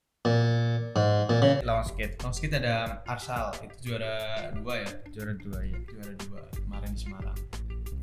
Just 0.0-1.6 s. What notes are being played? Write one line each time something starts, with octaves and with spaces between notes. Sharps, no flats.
A#2
G#2
A#2
C#3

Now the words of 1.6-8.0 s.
Long skate long skate ada Arsal itu juara dua ya? Juara dua ya juara dua kemarin di Semarang.